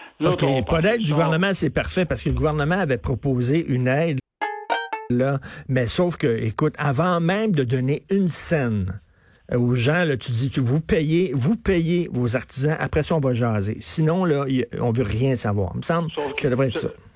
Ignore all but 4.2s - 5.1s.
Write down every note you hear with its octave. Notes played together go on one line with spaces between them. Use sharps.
G#4 A4
A#4 F#5 G5
A4